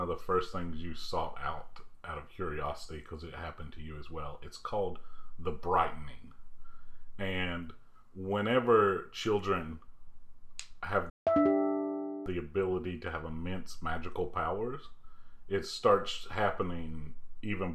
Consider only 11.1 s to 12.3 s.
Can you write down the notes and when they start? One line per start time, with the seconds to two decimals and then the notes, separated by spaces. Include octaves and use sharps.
11.27 E5
11.36 D4
11.45 G4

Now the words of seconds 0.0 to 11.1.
of the first things you sought out out of curiosity because it happened to you as well. It's called the brightening, and whenever children have